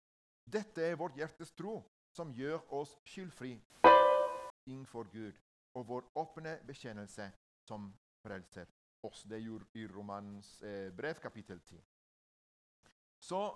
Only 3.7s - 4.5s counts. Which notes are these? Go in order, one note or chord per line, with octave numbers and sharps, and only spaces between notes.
B4 C5 D5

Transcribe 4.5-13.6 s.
innenfor Gud, og vår åpne bekjennelse som frelser oss. Det gjorde i Romans eh, brev, kapittel 10. Så